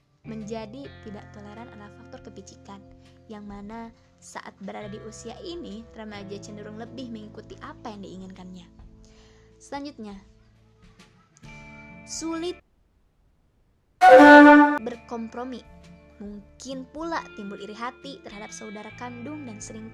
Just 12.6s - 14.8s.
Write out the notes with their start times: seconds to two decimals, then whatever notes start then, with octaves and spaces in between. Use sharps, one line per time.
14.02 F#5
14.10 C5
14.18 D4